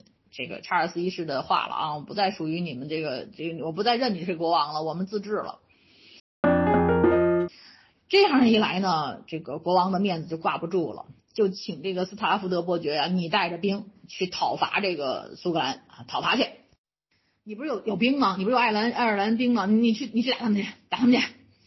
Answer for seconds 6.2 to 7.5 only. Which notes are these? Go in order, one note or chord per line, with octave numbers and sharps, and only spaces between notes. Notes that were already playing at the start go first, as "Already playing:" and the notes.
F2 D4
G#4
F2
A#4
F3
D#5